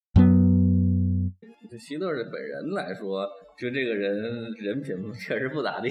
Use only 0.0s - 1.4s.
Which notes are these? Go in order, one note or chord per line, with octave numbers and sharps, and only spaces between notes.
F#2 F#3 B3